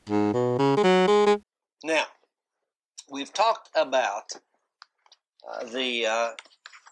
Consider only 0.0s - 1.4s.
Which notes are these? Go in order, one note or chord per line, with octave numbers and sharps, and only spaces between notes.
G#2
B2
C#3
G#3
F#3
G#3
G#3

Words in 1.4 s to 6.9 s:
Now, we've talked about uh, the uh,